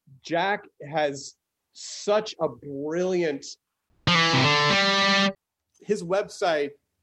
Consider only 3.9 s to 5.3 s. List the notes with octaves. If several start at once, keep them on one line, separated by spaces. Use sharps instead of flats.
F3
E3
C3
D3
G3